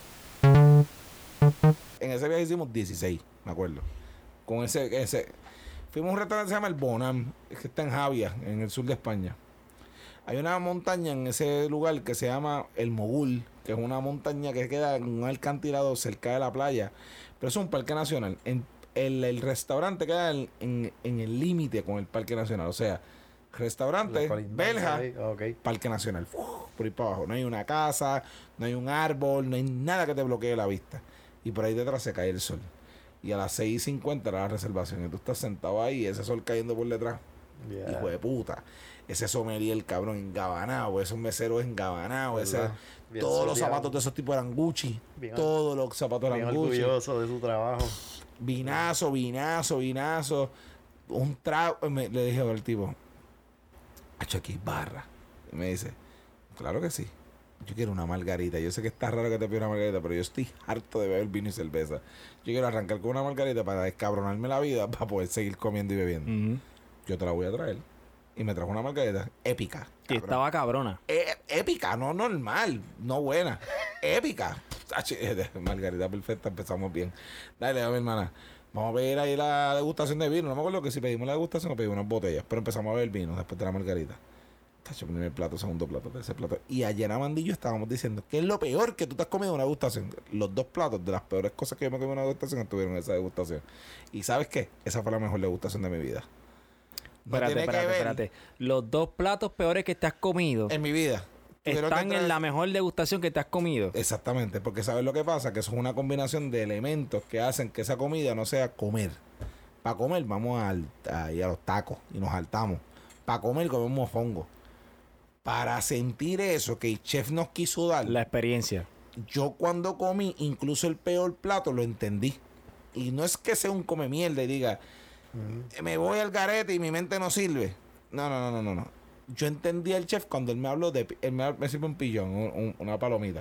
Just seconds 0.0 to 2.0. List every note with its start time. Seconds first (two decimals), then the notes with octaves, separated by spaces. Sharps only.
0.43 C#3
0.55 D3
1.42 D3
1.63 D#3